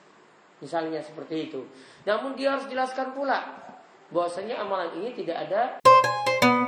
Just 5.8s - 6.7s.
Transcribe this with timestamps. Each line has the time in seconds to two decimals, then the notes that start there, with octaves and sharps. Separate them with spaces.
5.85 C5
6.04 G#5
6.27 C5
6.42 B3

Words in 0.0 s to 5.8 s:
Misalnya seperti itu. Namun dia harus jelaskan pula bahwasanya amalan ini tidak ada